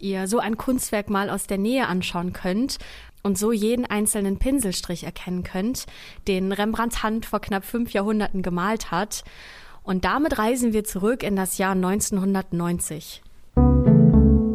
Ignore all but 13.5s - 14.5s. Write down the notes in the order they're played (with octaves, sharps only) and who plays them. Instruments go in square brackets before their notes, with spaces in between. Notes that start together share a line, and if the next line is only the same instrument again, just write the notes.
[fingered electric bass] C#2 [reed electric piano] B3
[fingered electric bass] C#3 E3 A3
[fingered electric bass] C#2 [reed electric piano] A3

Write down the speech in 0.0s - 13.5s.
ihr so ein Kunstwerk mal aus der Nähe anschauen könnt und so jeden einzelnen Pinselstrich erkennen könnt, den Rembrandts Hand vor knapp fünf Jahrhunderten gemalt hat. Und damit reisen wir zurück in das Jahr 1990.